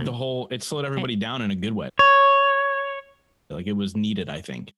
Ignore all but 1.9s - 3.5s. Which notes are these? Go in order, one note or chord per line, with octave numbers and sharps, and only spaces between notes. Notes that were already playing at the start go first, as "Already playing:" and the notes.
C#5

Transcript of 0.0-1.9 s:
the whole. It slowed everybody down in a good way.